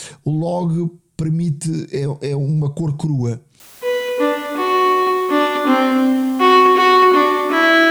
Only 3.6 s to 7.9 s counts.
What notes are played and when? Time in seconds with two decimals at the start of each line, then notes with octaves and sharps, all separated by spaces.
3.83 B4
4.20 D4
4.57 F#4
5.30 D4
5.67 C4
6.40 F#4
6.77 F#4
7.14 D4
7.51 E4